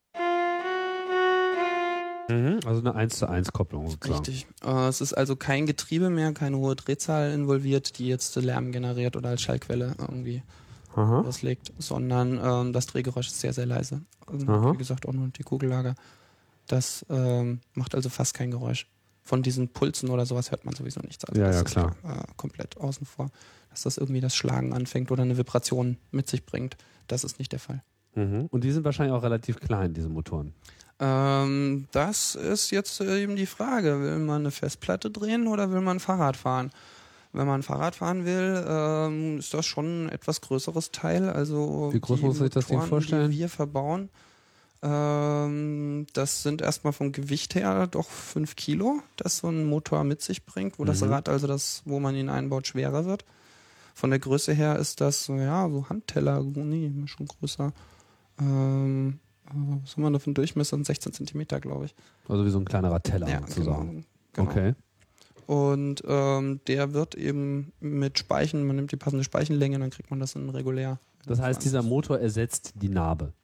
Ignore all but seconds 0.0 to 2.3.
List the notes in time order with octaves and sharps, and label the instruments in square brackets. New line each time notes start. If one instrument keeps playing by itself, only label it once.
[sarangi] F4
F#4
F#4
F4